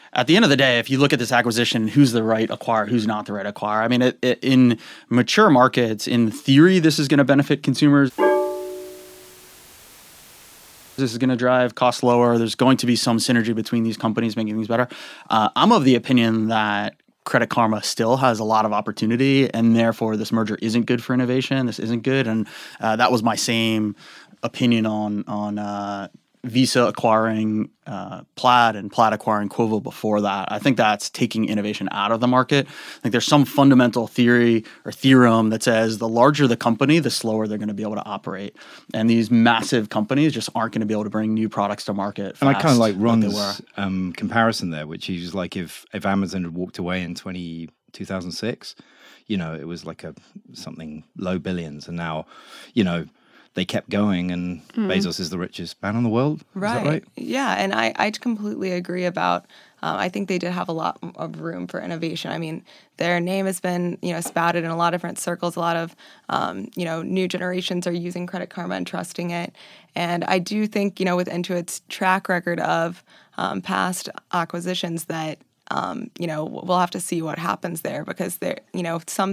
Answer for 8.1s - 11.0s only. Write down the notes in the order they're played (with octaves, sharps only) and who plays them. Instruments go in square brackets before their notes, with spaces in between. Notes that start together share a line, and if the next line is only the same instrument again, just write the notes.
[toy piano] D#4 F#4 G#4 D5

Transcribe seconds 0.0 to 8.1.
at the end of the day, if you look at this acquisition, who's the right acquirer, who's not the right acquirer? I mean, it, it, in mature markets, in theory, this is going to benefit consumers.